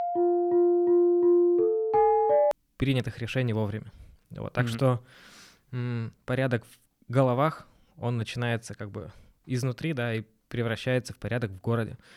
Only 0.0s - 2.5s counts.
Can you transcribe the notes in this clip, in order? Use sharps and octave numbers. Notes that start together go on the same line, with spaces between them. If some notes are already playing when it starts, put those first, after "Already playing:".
Already playing: F5
F4
F4
F4
F4
A4
A4 G#5
D5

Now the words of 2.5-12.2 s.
принятых решений вовремя. Вот, так mm-hmm. что порядок в головах, он начинается как бы изнутри, да, и превращается в порядок в городе.